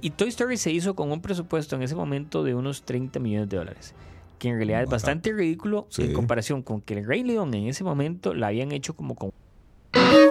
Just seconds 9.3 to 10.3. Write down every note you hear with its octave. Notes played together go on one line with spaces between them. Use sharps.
F#3 C4 B4
D#4 C#5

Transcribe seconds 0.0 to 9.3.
y Toy Story se hizo con un presupuesto en ese momento de unos 30 millones de dólares. Que en realidad es bastante ridículo Sí. en comparación con que el Rey León en ese momento la habían hecho como con